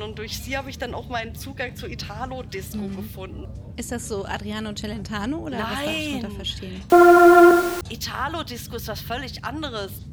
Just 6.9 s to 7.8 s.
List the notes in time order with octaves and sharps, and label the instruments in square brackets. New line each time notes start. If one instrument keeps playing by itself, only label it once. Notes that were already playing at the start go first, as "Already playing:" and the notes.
[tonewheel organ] F4